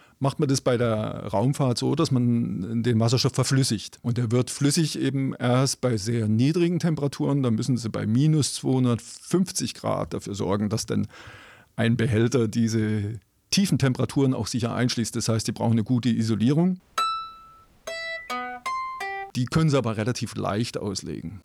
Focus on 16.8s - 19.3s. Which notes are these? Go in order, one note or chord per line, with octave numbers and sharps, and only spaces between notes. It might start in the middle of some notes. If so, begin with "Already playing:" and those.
E6
E5
B3
C6
G4